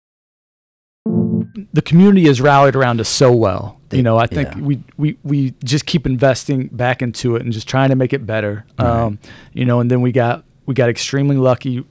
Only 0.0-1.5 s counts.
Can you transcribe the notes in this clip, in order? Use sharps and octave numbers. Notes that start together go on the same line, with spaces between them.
G2 A#2 F3 A3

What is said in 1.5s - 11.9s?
the community has rallied around us so well. They- you know, I think yeah. we, we we just keep investing back into it and just trying to make it better. Um, you know, and then we got we got extremely lucky.